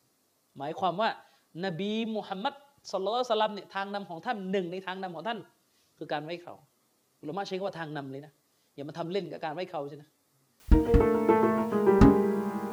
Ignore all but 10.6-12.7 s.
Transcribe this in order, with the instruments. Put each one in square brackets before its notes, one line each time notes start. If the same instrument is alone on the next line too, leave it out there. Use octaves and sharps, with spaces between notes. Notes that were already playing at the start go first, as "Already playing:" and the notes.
[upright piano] A#3 A#4 [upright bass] D#4
[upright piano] A#3 A#4
[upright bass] D4
[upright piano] A3 A4
A#3 A#4
A3 A4
A3 A4
A#3 A#4
G#3 G#4
G3 G4
[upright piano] G#3 G#4 [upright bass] C#4